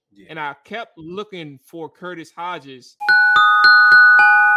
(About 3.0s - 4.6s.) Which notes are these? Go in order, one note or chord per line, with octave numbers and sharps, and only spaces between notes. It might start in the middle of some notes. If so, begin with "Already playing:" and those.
Already playing: G#5
F#6
D#6
F#6
F#6
G#5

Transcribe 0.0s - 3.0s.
Yeah. and I kept looking for Curtis Hodges,